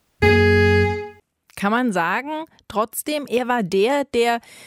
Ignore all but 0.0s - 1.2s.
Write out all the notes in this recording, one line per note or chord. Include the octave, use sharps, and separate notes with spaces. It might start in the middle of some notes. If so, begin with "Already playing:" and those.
F#2 A#3 G#4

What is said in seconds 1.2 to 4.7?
Kann man sagen, trotzdem, er war der, der